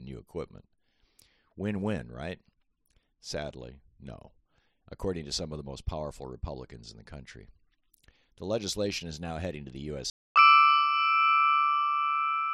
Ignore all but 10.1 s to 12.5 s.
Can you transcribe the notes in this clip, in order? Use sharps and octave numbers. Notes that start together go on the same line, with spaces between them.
D6 E6 D7